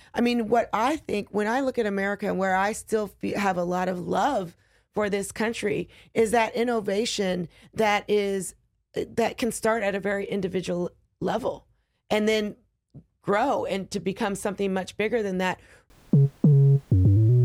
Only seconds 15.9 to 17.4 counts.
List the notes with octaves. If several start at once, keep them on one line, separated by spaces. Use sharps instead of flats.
C#3
D3
C#3
F#2
G2
A2
B2